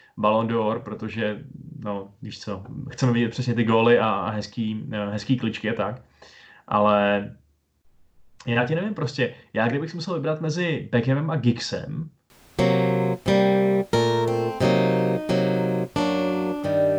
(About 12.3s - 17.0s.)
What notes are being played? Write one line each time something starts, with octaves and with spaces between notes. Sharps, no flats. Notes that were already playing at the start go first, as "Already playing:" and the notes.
C3 F#3 A#3
C3 G3 A#3
A#2 A3 A#4
C4
C3 F#3 A#3 D#4
C3 F#3 A#3
F#2 F#3 A#3 D4
G2 D#3 G3